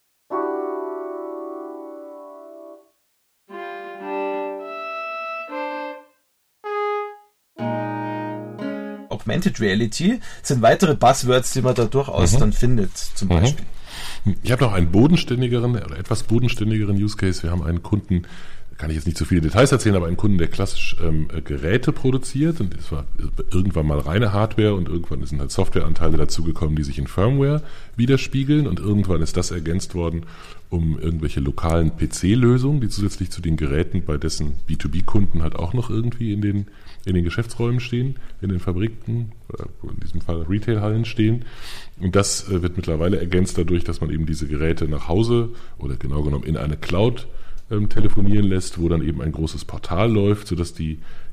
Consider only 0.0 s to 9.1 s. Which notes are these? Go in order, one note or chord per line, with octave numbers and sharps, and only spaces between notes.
D4 E4 F#4 G4
G3 F4
G3 D4
E5
D4 C5
G#4
A#2 G#3 D#4
G#3 C#4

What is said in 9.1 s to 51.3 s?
Augmented Reality sind weitere Buzzwords, die man da durchaus mhm. dann findet, zum mhm. Beispiel. Ich habe noch einen bodenständigeren oder etwas bodenständigeren Use Case. Wir haben einen Kunden, kann ich jetzt nicht zu so viele Details erzählen, aber einen Kunden, der klassisch ähm, Geräte produziert und es war irgendwann mal reine Hardware und irgendwann sind halt Softwareanteile dazugekommen, die sich in Firmware widerspiegeln und irgendwann ist das ergänzt worden um irgendwelche lokalen PC-Lösungen, die zusätzlich zu den Geräten bei dessen B2B-Kunden halt auch noch irgendwie in den, in den Geschäftsräumen stehen, in den Fabriken, oder in diesem Fall Retail-Hallen stehen. Und das äh, wird mittlerweile ergänzt dadurch, dass man eben diese Geräte nach Hause oder genau genommen in eine Cloud ähm, telefonieren lässt, wo dann eben ein großes Portal läuft, sodass die